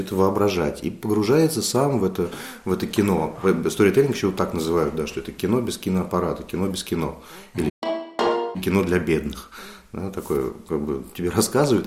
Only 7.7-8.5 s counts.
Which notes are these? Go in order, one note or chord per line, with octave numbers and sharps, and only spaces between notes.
E4
F4 A#4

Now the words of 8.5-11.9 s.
кино для бедных. Да, такое, как бы тебе рассказывают,